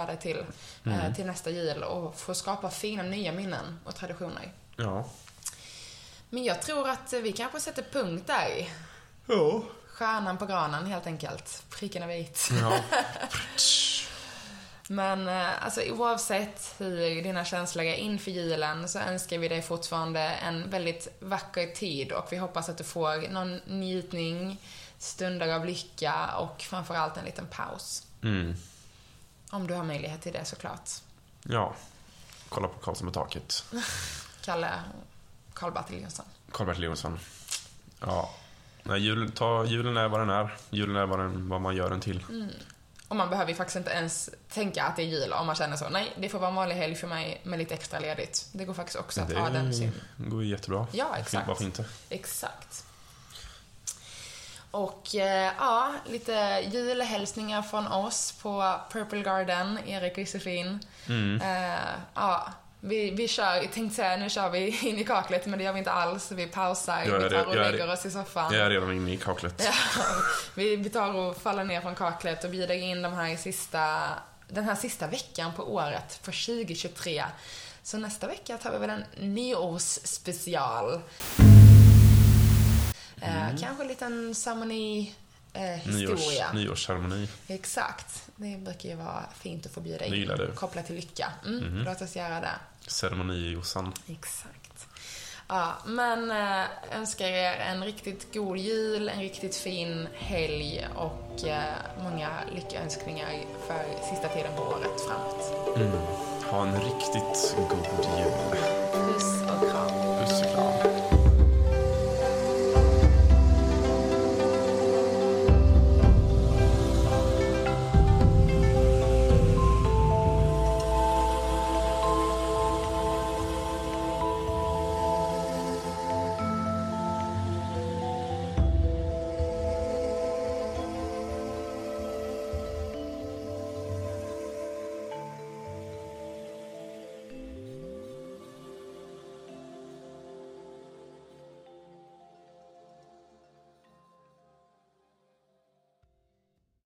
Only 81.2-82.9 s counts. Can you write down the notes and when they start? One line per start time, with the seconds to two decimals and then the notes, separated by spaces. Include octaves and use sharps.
81.39 G#1 D2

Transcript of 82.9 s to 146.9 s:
Eh, kanske en liten ceremoni eh, Nyårs, historia. nyårsceremoni. Exakt. Det brukar ju vara fint att få bjuda in. Det gillar du. Kopplat till lycka. Mm, Låt oss göra det. Ceremoni-Jossan. Exakt. Ja, men äh, önskar er en riktigt god jul, en riktigt fin helg och eh, många lyckönskningar för sista tiden på året framåt. Ha en riktigt god jul. Puss och kram.